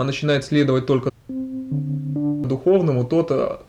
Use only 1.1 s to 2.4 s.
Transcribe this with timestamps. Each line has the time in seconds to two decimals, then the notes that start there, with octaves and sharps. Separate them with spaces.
1.29 C4
1.71 D3
2.16 D4